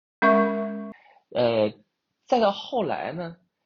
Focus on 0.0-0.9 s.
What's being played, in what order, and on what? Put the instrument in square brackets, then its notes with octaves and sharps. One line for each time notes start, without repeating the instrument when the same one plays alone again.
[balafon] G#3 C#4 A#4 E5 C#6